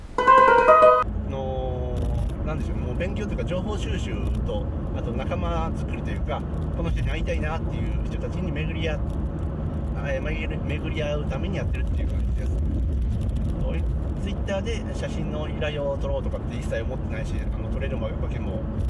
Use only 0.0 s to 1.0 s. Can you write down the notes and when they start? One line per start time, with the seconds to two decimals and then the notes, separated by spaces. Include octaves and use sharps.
0.18 B4
0.27 C5
0.38 B4
0.48 A#4
0.58 B4
0.68 D#5
0.82 D#5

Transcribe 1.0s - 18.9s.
のなんでしょうもう勉強というか情報収集とあと仲間作りというかこの人に会いたいなっていう人たちに巡り合え巡り合うためにやってるっていう感じです。ツイッターで写真の依頼を撮ろうとかって一切思ってないしあの撮れるわけも